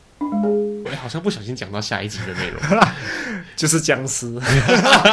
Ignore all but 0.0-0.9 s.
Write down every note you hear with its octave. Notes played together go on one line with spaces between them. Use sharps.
D4
G#3
G#4